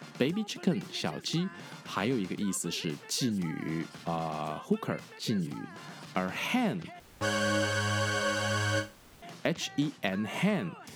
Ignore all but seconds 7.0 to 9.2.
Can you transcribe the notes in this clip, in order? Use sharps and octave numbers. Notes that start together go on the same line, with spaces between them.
G#2 C#5 F#6 G6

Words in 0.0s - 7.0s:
，baby chicken 小鸡，还有一个意思是妓女啊，hooker 妓女。而 hen